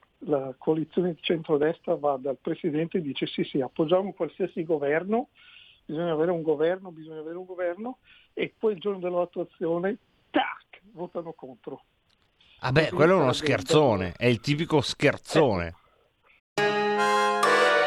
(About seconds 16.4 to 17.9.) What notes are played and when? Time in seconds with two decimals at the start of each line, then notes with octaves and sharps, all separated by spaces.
16.58 G#3
16.97 C5 F5 G#5
17.43 D#3 E4 F#4 A#4 B4 D5 F#5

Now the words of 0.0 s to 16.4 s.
la coalizione di centrodestra va dal Presidente e dice sì sì, appoggiamo qualsiasi governo, bisogna avere un governo, bisogna avere un governo e poi il giorno dell'attuazione, tac, votano contro. Vabbè, Così quello è uno scherzone, è il tipico scherzone.